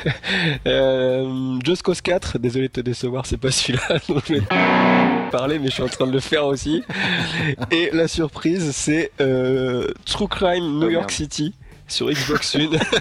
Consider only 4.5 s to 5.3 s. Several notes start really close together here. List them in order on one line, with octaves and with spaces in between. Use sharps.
F#3 F#2 B2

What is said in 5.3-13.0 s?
parler, mais je suis en train de le faire aussi. Et la surprise, c'est euh, True Crime New oh, York City sur Xbox One.